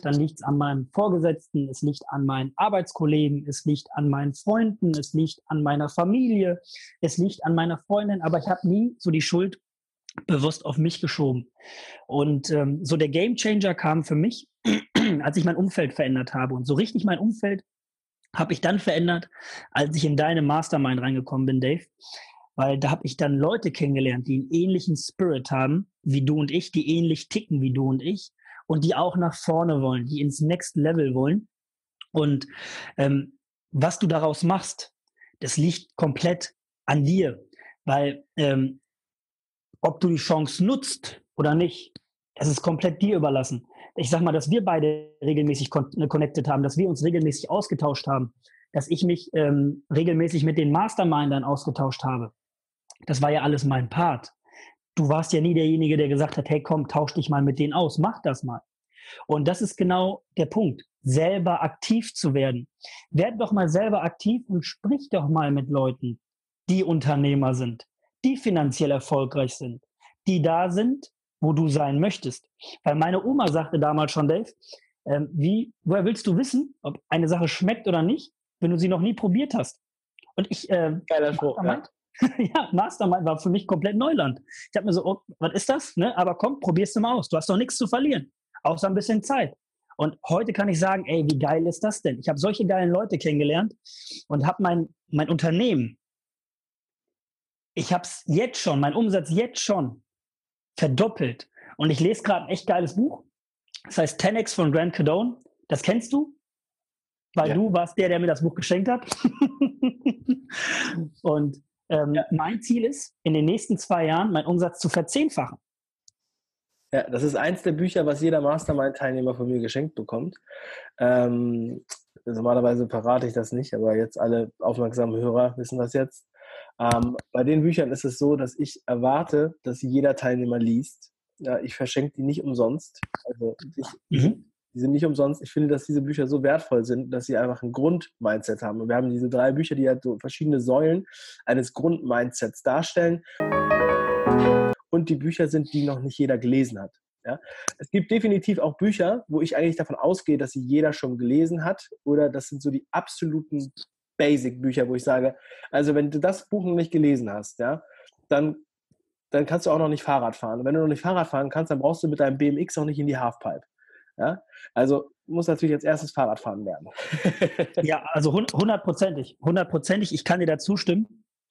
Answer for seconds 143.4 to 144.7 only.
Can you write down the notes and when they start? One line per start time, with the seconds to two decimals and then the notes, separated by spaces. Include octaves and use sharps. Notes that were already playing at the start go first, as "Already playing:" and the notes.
Already playing: D#3 G#3 D#5
143.52 C#5
143.70 D#5
143.80 B4
143.89 C#5
144.07 B4
144.26 B2 G#3 B3
144.45 B4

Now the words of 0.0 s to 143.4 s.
dann liegt es an meinem Vorgesetzten, es liegt an meinen Arbeitskollegen, es liegt an meinen Freunden, es liegt an meiner Familie, es liegt an meiner Freundin, aber ich habe nie so die Schuld bewusst auf mich geschoben. Und ähm, so der Gamechanger kam für mich, als ich mein Umfeld verändert habe. Und so richtig mein Umfeld habe ich dann verändert, als ich in deine Mastermind reingekommen bin, Dave weil da habe ich dann Leute kennengelernt, die einen ähnlichen Spirit haben wie du und ich, die ähnlich ticken wie du und ich und die auch nach vorne wollen, die ins Next Level wollen. Und ähm, was du daraus machst, das liegt komplett an dir, weil ähm, ob du die Chance nutzt oder nicht, das ist komplett dir überlassen. Ich sag mal, dass wir beide regelmäßig connected haben, dass wir uns regelmäßig ausgetauscht haben, dass ich mich ähm, regelmäßig mit den Mastermindern ausgetauscht habe, das war ja alles mein Part. Du warst ja nie derjenige, der gesagt hat, hey komm, tausch dich mal mit denen aus, mach das mal. Und das ist genau der Punkt. selber aktiv zu werden. Werd doch mal selber aktiv und sprich doch mal mit Leuten, die Unternehmer sind, die finanziell erfolgreich sind, die da sind, wo du sein möchtest. Weil meine Oma sagte damals schon, Dave, ähm, wie, woher willst du wissen, ob eine Sache schmeckt oder nicht, wenn du sie noch nie probiert hast? Und ich, äh, Geiler Spruch, ja. ja, Mastermind war für mich komplett Neuland. Ich habe mir so, oh, was ist das? Ne? Aber komm, probier's mal aus. Du hast doch nichts zu verlieren, außer ein bisschen Zeit. Und heute kann ich sagen, ey, wie geil ist das denn? Ich habe solche geilen Leute kennengelernt und habe mein, mein Unternehmen, ich habe es jetzt schon, mein Umsatz jetzt schon verdoppelt. Und ich lese gerade ein echt geiles Buch. Das heißt 10x von Grant Cardone. Das kennst du? Weil ja. du warst der, der mir das Buch geschenkt hat. und ähm, ja. mein Ziel ist, in den nächsten zwei Jahren meinen Umsatz zu verzehnfachen. Ja, das ist eins der Bücher, was jeder Mastermind-Teilnehmer von mir geschenkt bekommt. Ähm, normalerweise verrate ich das nicht, aber jetzt alle aufmerksamen Hörer wissen das jetzt. Ähm, bei den Büchern ist es so, dass ich erwarte, dass jeder Teilnehmer liest. Ja, ich verschenke die nicht umsonst. Also ich, mhm. Die sind nicht umsonst. Ich finde, dass diese Bücher so wertvoll sind, dass sie einfach ein Grundmindset haben. Und wir haben diese drei Bücher, die halt so verschiedene Säulen eines Grundmindsets darstellen.